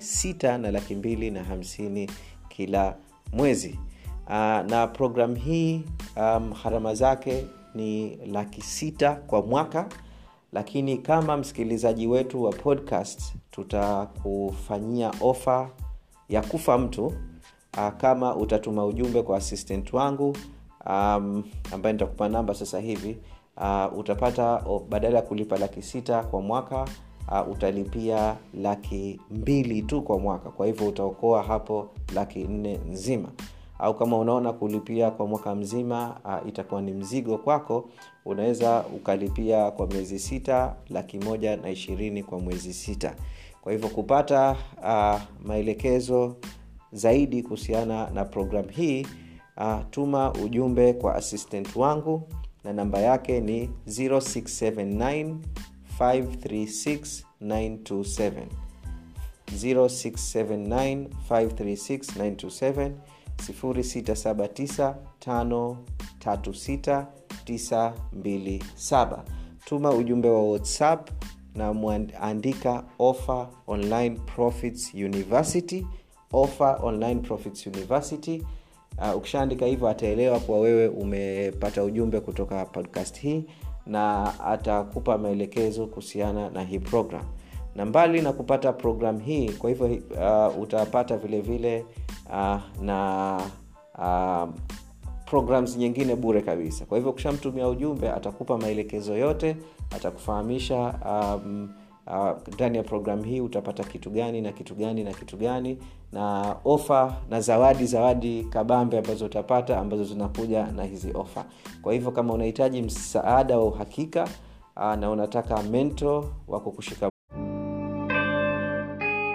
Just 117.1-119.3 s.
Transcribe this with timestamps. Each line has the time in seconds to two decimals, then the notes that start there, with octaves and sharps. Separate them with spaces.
117.32 G#1 D4
118.10 C5 D5
119.01 G#4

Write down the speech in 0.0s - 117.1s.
sita na laki mbili na hamsini kila mwezi. Uh, na program hii um, zake ni laki sita kwa mwaka lakini kama msikilizaji wetu wa podcast tutakufanyia ofa ya kufa mtu uh, kama utatuma ujumbe kwa assistant wangu um, ambaye nitakupa namba sasa hivi uh, utapata badala ya kulipa laki sita kwa mwaka uh, utalipia laki mbili tu kwa mwaka. Kwa hivyo utaokoa hapo laki nne nzima au kama unaona kulipia kwa mwaka mzima uh, itakuwa ni mzigo kwako unaweza ukalipia kwa miezi sita laki moja na ishirini kwa mwezi sita. Kwa hivyo kupata uh, maelekezo zaidi kuhusiana na programu hii uh, tuma ujumbe kwa assistant wangu na namba yake ni 0679 536 927 0679 536 679 tuma ujumbe wa whatsapp na mwandika offer online profits university offer online profits university. Uh, ukishaandika hivyo ataelewa kuwa wewe umepata ujumbe kutoka podcast hii na atakupa maelekezo kuhusiana na hii program na mbali na kupata program hii kwa hivyo uh, utapata vile vile uh, na uh, programs nyingine bure kabisa. Kwa hivyo ukishamtumia ujumbe atakupa maelekezo yote atakufahamisha um, ndani uh, ya programu hii utapata kitu gani na kitu gani na kitu gani na ofa na zawadi zawadi kabambe ambazo utapata ambazo zinakuja na hizi ofa kwa hivyo kama unahitaji msaada wa uhakika uh, na unataka mento wa kukushika